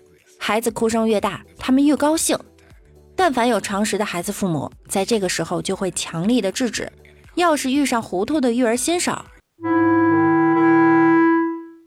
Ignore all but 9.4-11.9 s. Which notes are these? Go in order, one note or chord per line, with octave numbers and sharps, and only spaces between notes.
G#2 E4
D#3
D#3 E4